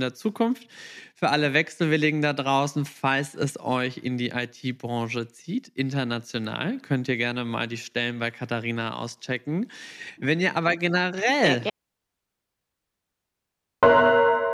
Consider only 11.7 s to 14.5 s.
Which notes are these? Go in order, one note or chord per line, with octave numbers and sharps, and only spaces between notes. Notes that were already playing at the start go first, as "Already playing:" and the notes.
A#4 C#5 E5 A#5 C6 F#6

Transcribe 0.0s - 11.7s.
der Zukunft. Für alle Wechselwilligen da draußen, falls es euch in die IT-Branche zieht, international, könnt ihr gerne mal die Stellen bei Katharina auschecken. Wenn ihr aber generell